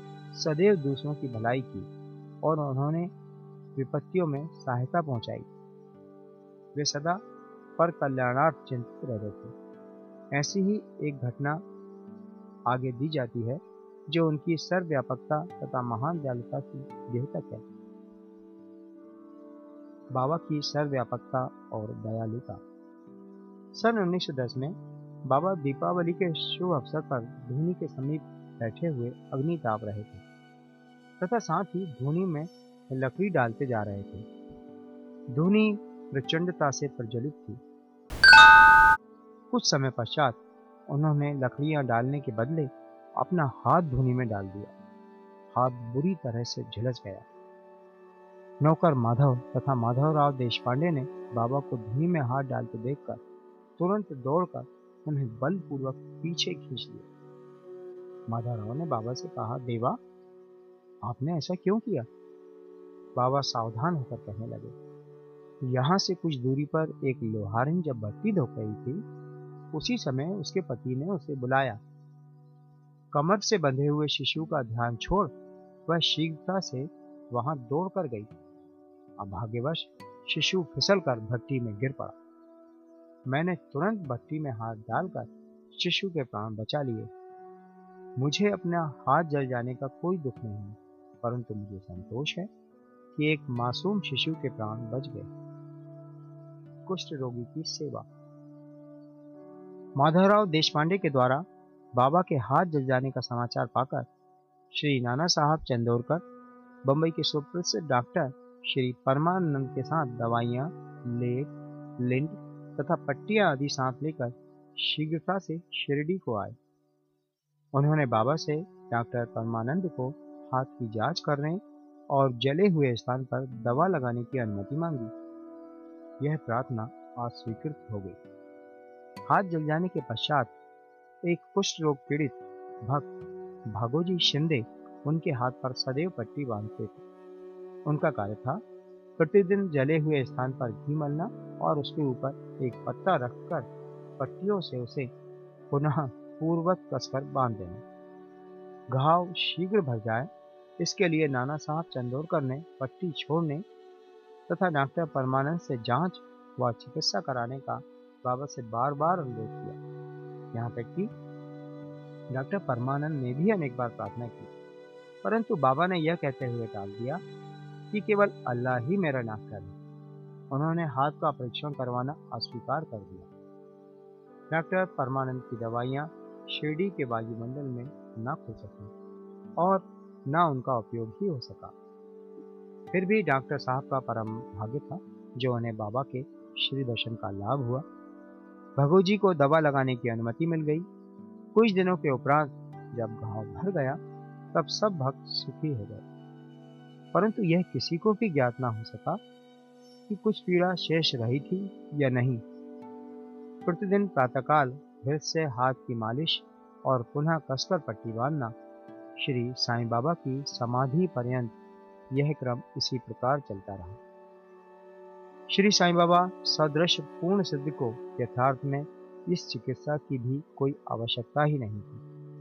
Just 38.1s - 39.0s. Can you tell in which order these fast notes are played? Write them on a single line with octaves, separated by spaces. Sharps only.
G6 F#6 A5 D#6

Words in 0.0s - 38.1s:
सदैव दूसरों की भलाई की और उन्होंने विपत्तियों में सहायता पहुंचाई। वे सदा पर कल्याणार्थ चिंतित रहते थे। ऐसी ही एक घटना आगे दी जाती है, जो उनकी सर्वव्यापकता तथा महान दयालुता की द्योतक है। बाबा की सर्वव्यापकता और दयालुता। सन 1910 में बाबा दीपावली के शुभ अवसर पर धोनी के समीप बैठे हुए अग्नि ताप रहे थे तथा साथ ही धोनी में लकड़ी डालते जा रहे थे। धोनी प्रचंडता से प्रज्वलित थी।